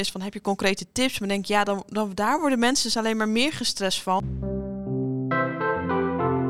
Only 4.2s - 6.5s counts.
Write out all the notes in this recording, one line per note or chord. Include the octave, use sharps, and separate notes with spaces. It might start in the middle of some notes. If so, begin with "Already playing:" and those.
Already playing: C2
G3
C3
E3 C5 E5
A4 C5
F2
G4 B4
C3 F4 A4